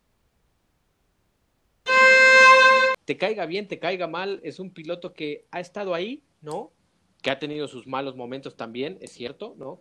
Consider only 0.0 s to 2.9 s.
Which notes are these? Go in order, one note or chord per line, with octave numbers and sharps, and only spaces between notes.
C5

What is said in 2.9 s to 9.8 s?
Te caiga bien, te caiga mal, es un piloto que ha estado ahí, ¿no? Que ha tenido sus malos momentos también, es cierto, ¿no?